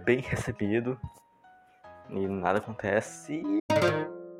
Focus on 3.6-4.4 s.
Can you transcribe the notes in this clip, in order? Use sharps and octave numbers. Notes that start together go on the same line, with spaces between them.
D#4
D3
F3
D#3